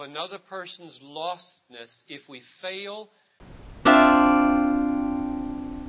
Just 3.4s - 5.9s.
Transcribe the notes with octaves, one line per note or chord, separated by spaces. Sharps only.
C4 D4 F4 E5 A5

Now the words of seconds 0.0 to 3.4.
another person's lostness if we fail